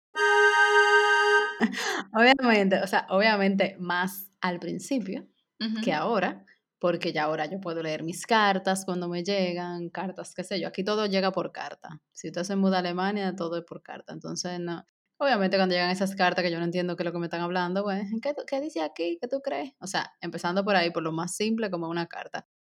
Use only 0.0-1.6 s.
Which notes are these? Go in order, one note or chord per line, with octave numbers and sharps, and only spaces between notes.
G#4 A#5 G6